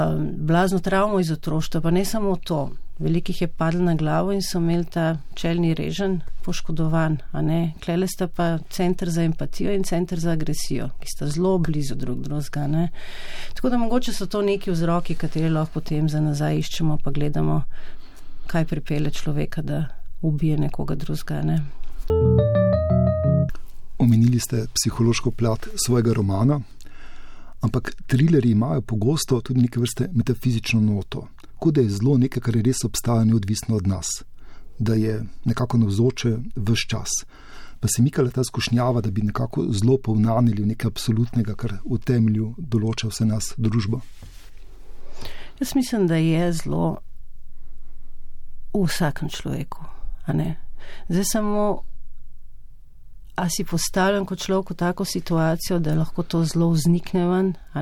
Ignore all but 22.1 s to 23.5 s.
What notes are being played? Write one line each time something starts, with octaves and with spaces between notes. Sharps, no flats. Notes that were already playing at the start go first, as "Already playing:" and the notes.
Already playing: E2 A4
B2 F#3
A2 D5
F#3 D5
E2 D#5
B2 F#3 E5
F2 D#5
C#3 F3 D#5